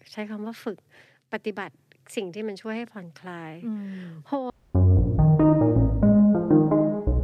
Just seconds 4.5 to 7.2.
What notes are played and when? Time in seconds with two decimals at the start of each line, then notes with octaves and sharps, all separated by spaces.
4.75 F#2
4.97 A#1
5.19 D#3
5.39 D#4
5.61 A#2
5.76 A1
6.03 G#3
6.35 F3
6.50 D#3
6.71 G#3
7.07 B1